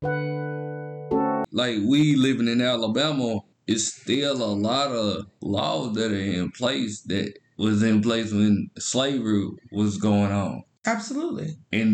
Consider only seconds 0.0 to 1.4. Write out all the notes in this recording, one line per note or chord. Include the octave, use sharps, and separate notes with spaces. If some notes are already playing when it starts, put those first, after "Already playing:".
D3 B4 F#5
A3 C4 C#4 F#4 A4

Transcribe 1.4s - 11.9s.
like we living in Alabama, it's still a lot of laws that are in place that was in place when slavery was going on. Absolutely. And